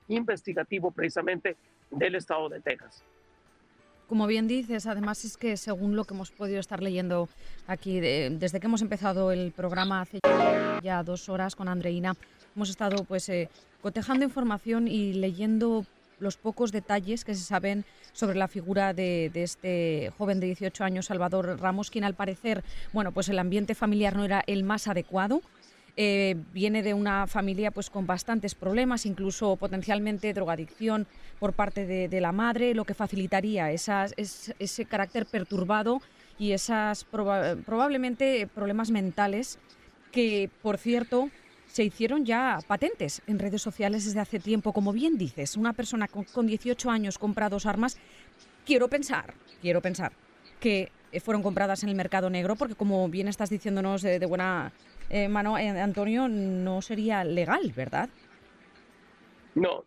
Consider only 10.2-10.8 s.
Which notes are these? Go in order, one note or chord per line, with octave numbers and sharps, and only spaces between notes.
C3 F#3 A#3 D#4 G#4 C#5
F5
D#5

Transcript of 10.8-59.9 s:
ya dos horas con Andreina, hemos estado pues eh, cotejando información y leyendo los pocos detalles que se saben sobre la figura de, de, este joven de 18 años, Salvador Ramos, quien al parecer, bueno, pues el ambiente familiar no era el más adecuado eh, viene de una familia pues con bastantes problemas, incluso potencialmente drogadicción por parte de, la madre, lo que facilitaría ese carácter perturbado y esas probablemente problemas mentales que, por cierto, se hicieron ya patentes en redes sociales desde hace tiempo. Como bien dices, una persona con, 18 años compra dos armas. Quiero pensar, quiero pensar que eh, fueron compradas en el mercado negro, porque como bien estás diciéndonos de, buena eh, mano, eh, Antonio, no sería legal, ¿verdad? No,